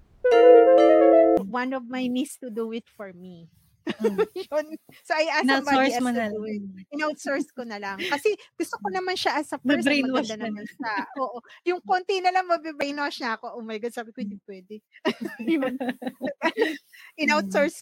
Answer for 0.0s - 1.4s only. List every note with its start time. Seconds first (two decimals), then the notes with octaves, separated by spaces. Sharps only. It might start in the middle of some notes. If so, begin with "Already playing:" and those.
0.24 B4
0.31 E4 A4 A#4 C5 F5
0.43 B4
0.54 A#4
0.67 C5
0.78 E4 A4 C5 D5 F5
0.89 D#5
1.01 C#5
1.13 E5